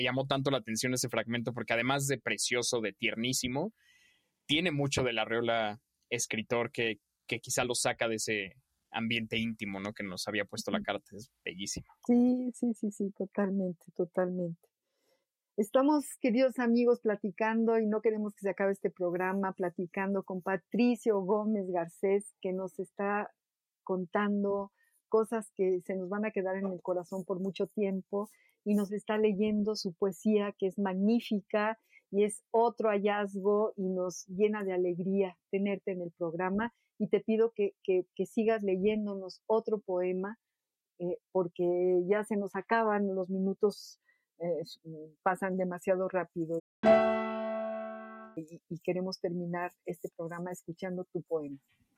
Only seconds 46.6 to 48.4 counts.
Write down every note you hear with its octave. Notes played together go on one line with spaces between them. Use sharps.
A3 F#4 E5 G5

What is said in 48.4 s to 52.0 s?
y queremos terminar este programa escuchando tu poema.